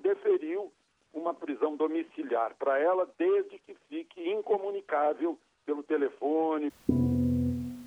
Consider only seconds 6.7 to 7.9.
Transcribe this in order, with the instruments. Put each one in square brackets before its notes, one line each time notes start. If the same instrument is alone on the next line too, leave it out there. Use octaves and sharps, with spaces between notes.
[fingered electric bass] F2 C3 B3